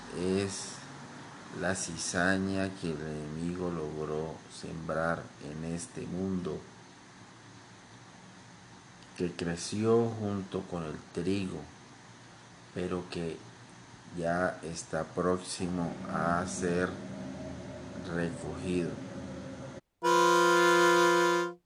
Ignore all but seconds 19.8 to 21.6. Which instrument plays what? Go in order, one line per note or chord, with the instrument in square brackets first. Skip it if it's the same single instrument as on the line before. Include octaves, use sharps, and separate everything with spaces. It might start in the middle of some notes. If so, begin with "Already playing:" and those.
[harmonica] F3 F4 B4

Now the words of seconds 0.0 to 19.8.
es la cizaña que el enemigo logró sembrar en este mundo que creció junto con el trigo, pero que ya está próximo a ser recogido.